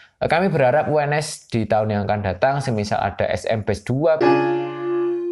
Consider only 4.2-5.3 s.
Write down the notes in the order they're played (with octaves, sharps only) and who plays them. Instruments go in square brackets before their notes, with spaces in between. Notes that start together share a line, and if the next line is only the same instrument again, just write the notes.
[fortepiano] C#3 D4 G#5 [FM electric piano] F4